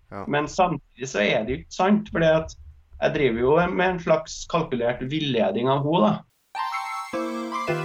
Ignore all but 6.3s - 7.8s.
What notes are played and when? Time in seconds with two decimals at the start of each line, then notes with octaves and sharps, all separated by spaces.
6.55 G5 A5 A#5 C6
6.72 C#6 E6 C7 C#7
7.13 A#3 E4 C5 D6
7.52 B5 C6 D6 C7
7.67 D#3 F4 G4 B4 E5 E7